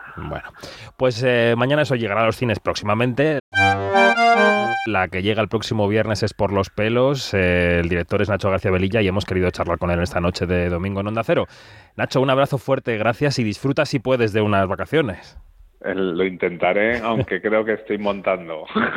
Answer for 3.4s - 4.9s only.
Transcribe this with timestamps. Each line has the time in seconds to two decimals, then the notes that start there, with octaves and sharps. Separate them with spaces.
3.54 G2 G5
3.75 G3
3.94 A#3 G5
4.15 A#3 F5
4.35 G#3 G5
4.56 A#2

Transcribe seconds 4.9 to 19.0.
La que llega el próximo viernes es Por los pelos. Eh, el director es Nacho García Velilla y hemos querido charlar con él esta noche de domingo en Onda Cero. Nacho, un abrazo fuerte, gracias y disfruta si puedes de unas vacaciones. El- lo intentaré, aunque creo que estoy montando.